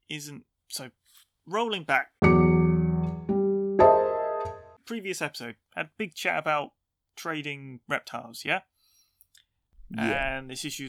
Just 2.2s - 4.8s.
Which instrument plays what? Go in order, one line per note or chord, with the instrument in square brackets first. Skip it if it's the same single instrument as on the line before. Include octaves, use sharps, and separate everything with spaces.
[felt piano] E2 F#3 D6 C#7
G3
G#4 A#4 C5 D#5 E5 A5